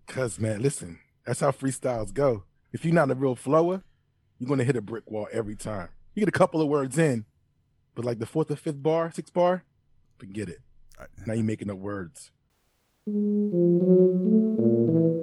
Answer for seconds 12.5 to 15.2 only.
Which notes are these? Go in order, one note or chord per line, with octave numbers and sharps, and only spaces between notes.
G#3
F3
F#3
A3
A#2
E3